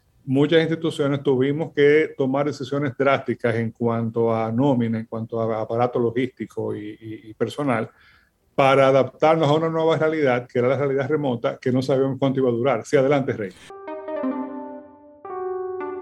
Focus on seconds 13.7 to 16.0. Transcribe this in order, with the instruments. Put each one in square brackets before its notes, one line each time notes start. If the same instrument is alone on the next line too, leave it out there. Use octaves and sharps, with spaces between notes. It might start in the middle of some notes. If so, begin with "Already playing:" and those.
Already playing: [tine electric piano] G4
[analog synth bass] D#4
D#4
D4
C4
D4
[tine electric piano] G4
F#4
[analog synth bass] D4